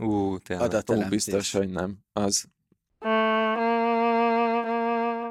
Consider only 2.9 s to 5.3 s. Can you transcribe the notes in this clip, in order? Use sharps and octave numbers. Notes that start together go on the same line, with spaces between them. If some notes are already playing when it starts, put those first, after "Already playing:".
A3
A#3
A#3